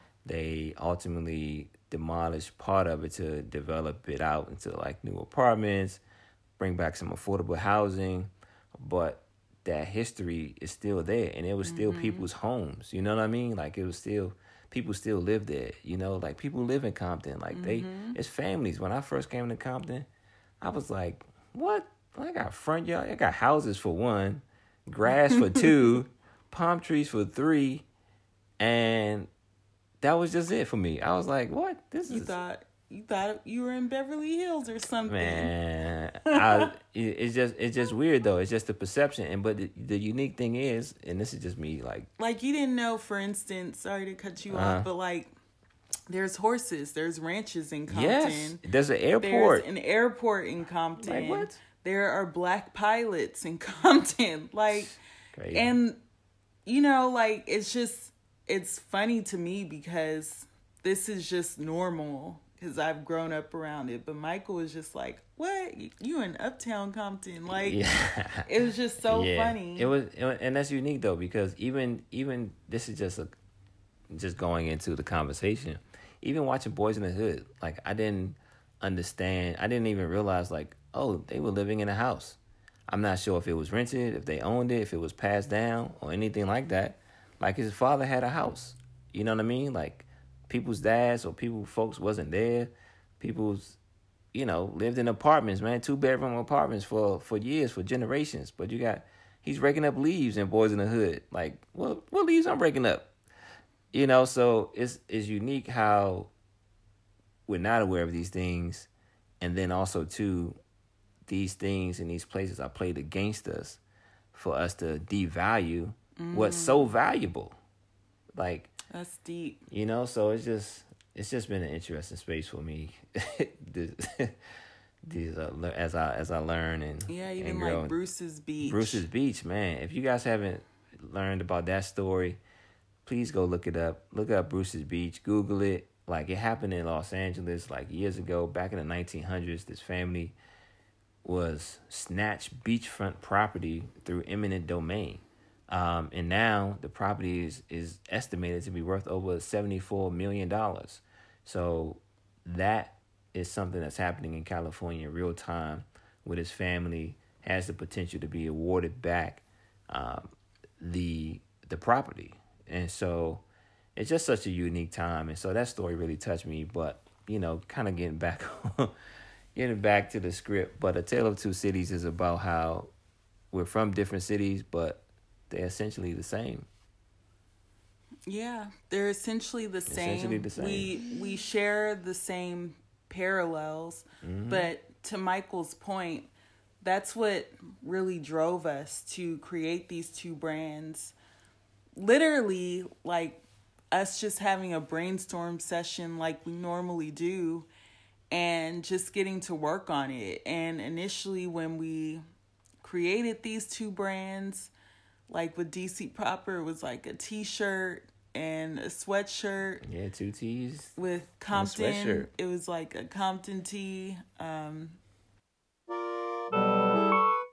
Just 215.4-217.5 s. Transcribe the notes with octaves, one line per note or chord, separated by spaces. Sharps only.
F4 A#4 D5
B2 F#3 G3 A4 B4
E4 G#4 E5
B4 C#6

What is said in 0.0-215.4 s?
they ultimately demolish part of it to develop it out into like new apartments, bring back some affordable housing, but that history is still there and it was still mm-hmm. people's homes. You know what I mean? Like it was still people still live there. You know, like people live in Compton. Like they mm-hmm. it's families. When I first came to Compton, I was like, What? I got front yard, I got houses for one, grass for two, palm trees for three, and that was just it for me. I was like, "What? This you is thought you thought you were in Beverly Hills or something. man." I, it's just it's just weird though. It's just the perception, and but the, the unique thing is, and this is just me, like Like you didn't know, for instance, sorry to cut you Uh-huh. off, but like there's horses, there's ranches in Compton. yes, there's an There's airport. an airport in Compton. Like, what? There are black pilots in Compton. Like Crazy. and you know, like it's just it's funny to me because this is just normal because I've grown up around it. But Michael was just like, "What? You in Uptown Compton?" Like, yeah. it was just so yeah. funny. It was, and that's unique though because even even this is just a just going into the conversation. Even watching Boys in the Hood, like I didn't understand. I didn't even realize like, oh, they were living in a house. I'm not sure if it was rented, if they owned it, if it was passed down, or anything like that. Like his father had a house. You know what I mean? Like people's dads or people folks wasn't there. People's you know, lived in apartments, man, two bedroom apartments for for years, for generations. But you got he's raking up leaves in Boys in the Hood. Like, what what leaves I'm raking up? You know, so it's it's unique how we're not aware of these things, and then also too, these things and these places are played against us for us to devalue mm. what's so valuable. Like that's deep. You know, so it's just it's just been an interesting space for me. this, these uh, as I as I learn and yeah, even and grow. like Bruce's Beach. Bruce's Beach, man. If you guys haven't learned about that story, please go look it up. Look up Bruce's Beach. Google it. Like it happened in Los Angeles like years ago, back in the 1900s. This family was snatched beachfront property through eminent domain. Um, and now the property is, is estimated to be worth over $74 million. So that is something that's happening in California in real time with his family has the potential to be awarded back um, the the property. And so it's just such a unique time. And so that story really touched me. But, you know, kind of getting back getting back to the script. But A Tale of Two Cities is about how we're from different cities, but they're essentially the same. Yeah, they're essentially the same. Essentially the same. We we share the same parallels, mm-hmm. but to Michael's point, that's what really drove us to create these two brands. Literally, like us just having a brainstorm session like we normally do and just getting to work on it. And initially, when we created these two brands, like with DC Proper, it was like a t shirt and a sweatshirt. Yeah, two tees. With Compton, it was like a Compton tee um,